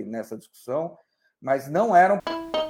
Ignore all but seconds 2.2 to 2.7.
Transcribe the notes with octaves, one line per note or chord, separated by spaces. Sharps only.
E4
D#4